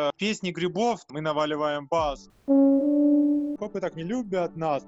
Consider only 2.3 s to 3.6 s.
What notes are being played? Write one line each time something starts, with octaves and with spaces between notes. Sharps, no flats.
C#4
D4